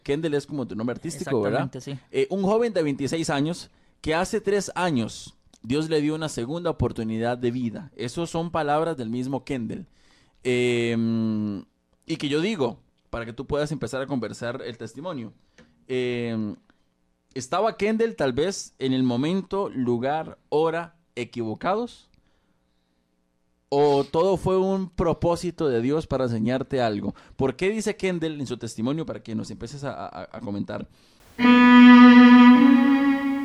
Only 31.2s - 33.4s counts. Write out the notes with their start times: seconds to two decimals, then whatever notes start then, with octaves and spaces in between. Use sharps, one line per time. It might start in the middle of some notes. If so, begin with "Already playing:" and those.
31.40 B3
32.59 C#4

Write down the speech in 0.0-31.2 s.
Kendall es como tu nombre artístico, ¿verdad? Sí. Eh, un joven de 26 años que hace tres años Dios le dio una segunda oportunidad de vida. Esas son palabras del mismo Kendall. Em, y que yo digo, para que tú puedas empezar a conversar el testimonio. Em, ¿Estaba Kendall tal vez en el momento, lugar, hora equivocados? ¿O todo fue un propósito de Dios para enseñarte algo? ¿Por qué dice Kendall en su testimonio, para que nos empieces a, comentar